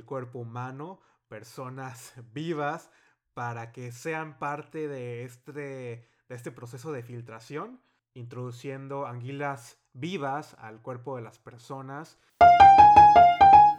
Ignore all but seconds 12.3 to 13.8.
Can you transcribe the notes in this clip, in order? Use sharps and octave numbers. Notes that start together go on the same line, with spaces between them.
F5
G5
G#5
G#5
F5
G5
G#5